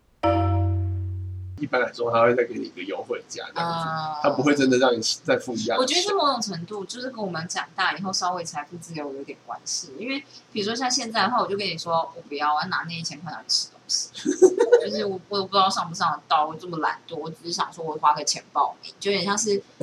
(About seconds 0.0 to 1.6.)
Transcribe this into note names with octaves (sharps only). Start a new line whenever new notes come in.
F#2 E4 D5 F5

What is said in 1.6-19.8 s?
一般来说，他会再给你一个优惠价，这样子，他不会真的让你再付一样。我觉得是某种程度，就是跟我们长大以后稍微财富自由有点关系。因为比如说像现在的话，我就跟你说，我不要，我要拿那一千块来吃东西。就是我我不知道上不上得到，我这么懒惰，我只是想说我花个钱报名，就有点像是